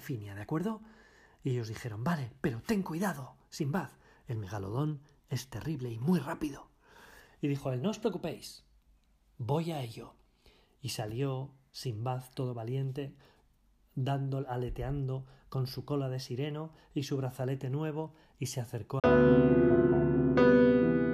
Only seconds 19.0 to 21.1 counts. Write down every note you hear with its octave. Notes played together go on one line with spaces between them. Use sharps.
D2 B3
C3
F3
D2
D2
C3
G3 B3
C3
E3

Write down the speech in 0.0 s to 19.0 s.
Finia, ¿de acuerdo? Y ellos dijeron, vale, pero ten cuidado, Sinbad, el megalodón es terrible y muy rápido. Y dijo él, no os preocupéis, voy a ello. Y salió Sinbad todo valiente, dando, aleteando con su cola de sireno y su brazalete nuevo, y se acercó